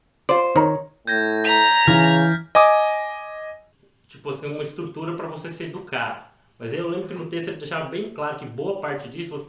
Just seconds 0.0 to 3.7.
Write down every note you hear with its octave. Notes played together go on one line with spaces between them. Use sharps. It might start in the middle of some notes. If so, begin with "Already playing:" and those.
F4 C5 D5
D#3 C#5 A#5
A2 G6 G#6 A#6
A#5 A#6 B6 F7
C#3 E3 F6
D#5 G#5 D6 D#6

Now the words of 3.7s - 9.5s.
tipo assim, uma estrutura para você se educar. Mas eu lembro que no texto ele deixava bem claro que boa parte disso você